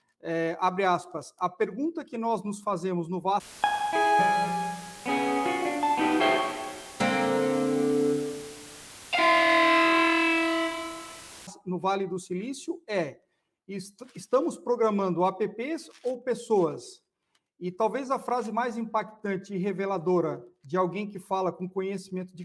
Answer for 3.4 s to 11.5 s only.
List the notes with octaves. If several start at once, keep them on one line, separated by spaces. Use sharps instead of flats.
G#5
E4 G#4 G#5
F3 G3 D5
B3 C#4 G#4
F4 F#4
D4
A5
B3 D#4 G4
F#4 G#4 C5 C#5 E5 G5
D3 A#3 C4
E4 F5